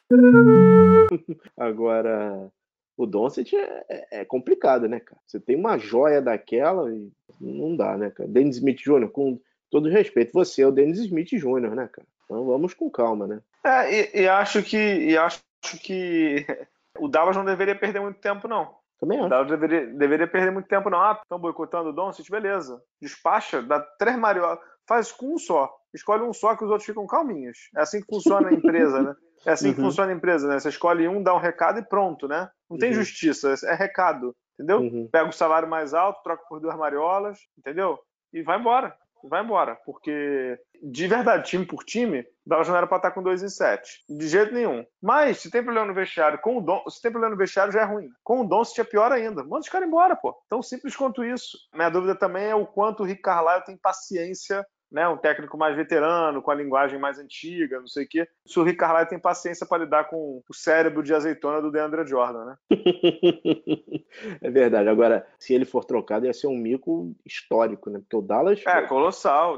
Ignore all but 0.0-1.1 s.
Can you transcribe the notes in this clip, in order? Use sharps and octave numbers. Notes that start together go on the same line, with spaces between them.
B3 B4
C5
B4
C#3 A#4
A4
F#3
F#2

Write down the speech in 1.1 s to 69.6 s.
Agora, o Doncic é, é, é, complicado, né, cara? Você tem uma joia daquela e não dá, né, cara? Dennis Smith Jr., com todo respeito, você é o Dennis Smith Jr., né, cara? Então vamos com calma, né? É, e, e acho que e acho que o Dallas não deveria perder muito tempo, não. Também acho. Dallas deveria, deveria perder muito tempo, não. Ah, estão boicotando o Doncic, beleza. Despacha, dá três Mario, faz com um só. Escolhe um só que os outros ficam calminhos. É assim que funciona a empresa, né? É assim uhum. que funciona a empresa, né? Você escolhe um, dá um recado e pronto, né? Não tem uhum. justiça, é recado, entendeu? Uhum. Pega o salário mais alto, troca por duas mariolas, entendeu? E vai embora vai embora, porque de verdade, time por time, Dallas não era para estar com 2 e 7. De jeito nenhum. Mas, se tem problema no vestiário, com o Don, se tem problema no vestiário, já é ruim. Com o Don, se é pior ainda. Manda os caras embora, pô. Tão simples quanto isso. Minha dúvida também é o quanto o Rick Carlisle tem paciência né, um técnico mais veterano, com a linguagem mais antiga, não sei o quê. Se o Rick Carlisle tem paciência para lidar com o cérebro de azeitona do DeAndre Jordan, né? é verdade. Agora, se ele for trocado, ia ser um mico histórico, né? Porque o Dallas. É, colossal.